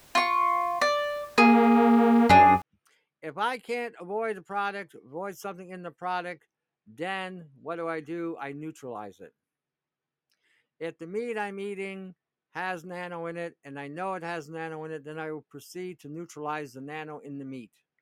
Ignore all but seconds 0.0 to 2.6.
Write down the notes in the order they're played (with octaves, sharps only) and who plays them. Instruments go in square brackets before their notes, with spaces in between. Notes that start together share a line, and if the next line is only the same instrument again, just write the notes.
[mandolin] F4 C#6
D5
[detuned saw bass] A#3 [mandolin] G#4
[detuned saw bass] F#2 [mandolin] D4 G#4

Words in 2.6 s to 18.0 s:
If I can't avoid the product, avoid something in the product, then what do I do? I neutralize it. If the meat I'm eating has nano in it and I know it has nano in it, then I will proceed to neutralize the nano in the meat.